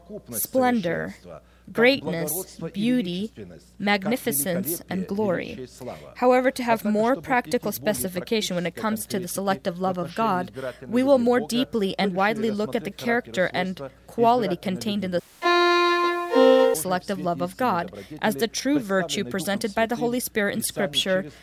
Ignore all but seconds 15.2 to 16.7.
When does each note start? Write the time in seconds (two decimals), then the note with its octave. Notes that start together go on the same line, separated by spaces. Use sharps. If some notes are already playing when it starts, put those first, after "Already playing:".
15.43 F4
16.31 C4 A#4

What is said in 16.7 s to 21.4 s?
selective love of God as the true virtue presented by the Holy Spirit in Scripture